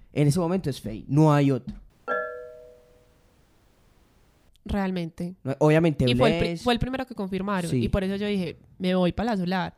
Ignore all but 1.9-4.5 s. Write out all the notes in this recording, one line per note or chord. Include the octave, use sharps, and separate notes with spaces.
B4 D5 D#5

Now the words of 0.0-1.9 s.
En ese momento es Faye, no hay otro.